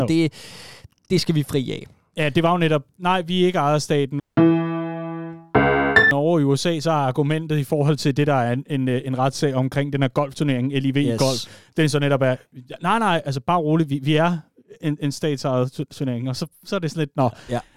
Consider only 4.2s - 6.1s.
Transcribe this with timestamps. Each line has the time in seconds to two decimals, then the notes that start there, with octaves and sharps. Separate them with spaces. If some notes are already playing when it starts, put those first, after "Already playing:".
4.37 E3
5.55 C#2
5.96 A6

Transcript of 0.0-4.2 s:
Og det, det skal vi fri af. Ja, det var jo netop, nej, vi er ikke ejet staten.